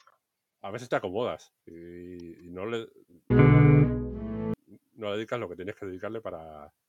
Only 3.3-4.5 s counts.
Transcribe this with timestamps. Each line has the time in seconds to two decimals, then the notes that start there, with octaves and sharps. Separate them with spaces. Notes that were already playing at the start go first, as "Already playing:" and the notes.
Already playing: B1 B2 G#3
3.39 D3
4.11 A2 E3 A3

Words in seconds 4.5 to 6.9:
no dedicas lo que tienes que dedicarle para